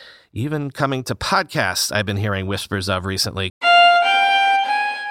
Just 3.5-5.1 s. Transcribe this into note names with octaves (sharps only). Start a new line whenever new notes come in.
F5
G5
G#5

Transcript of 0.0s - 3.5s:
Even coming to podcasts, I've been hearing whispers of recently.